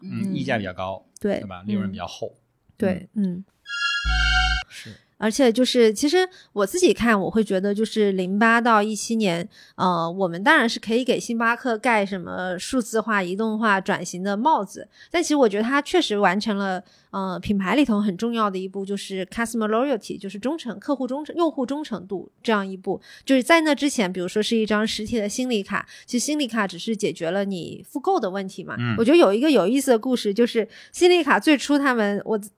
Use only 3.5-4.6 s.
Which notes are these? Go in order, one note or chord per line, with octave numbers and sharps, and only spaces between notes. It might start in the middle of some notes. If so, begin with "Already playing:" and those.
F6 G#6
A1 F#5 F6 G6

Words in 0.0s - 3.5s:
嗯，溢价比较高，对对吧？利润比嗯较厚。对，嗯。